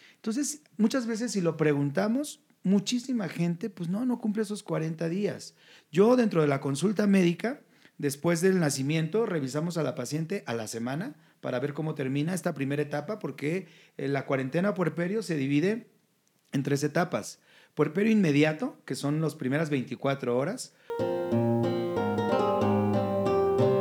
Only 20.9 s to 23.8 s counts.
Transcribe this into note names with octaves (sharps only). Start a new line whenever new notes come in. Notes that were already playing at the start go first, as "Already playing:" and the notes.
Already playing: A#4
F3 C4
A#2
F3 C4
G#2 A#4
A#4
G3 C4
G#4
G#2 G4
G3 C4
F2 G4
C3 G3 C4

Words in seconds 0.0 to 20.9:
Entonces, muchas veces si lo preguntamos, muchísima gente, pues no, no cumple esos 40 días. Yo dentro de la consulta médica, Después del nacimiento, revisamos a la paciente a la semana para ver cómo termina esta primera etapa, porque eh, la cuarentena puerperio se divide en tres etapas. Puerperio inmediato, que son las primeras 24 horas.